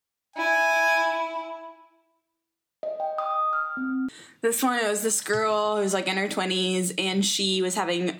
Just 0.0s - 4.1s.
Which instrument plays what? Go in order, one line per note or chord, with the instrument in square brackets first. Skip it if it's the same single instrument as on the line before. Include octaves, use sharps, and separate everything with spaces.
[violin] E4 [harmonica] G#5
[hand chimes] D#5
G5
D#6
F6
C4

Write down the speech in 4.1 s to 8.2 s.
This one, it was this girl who's like in her 20s, and she was having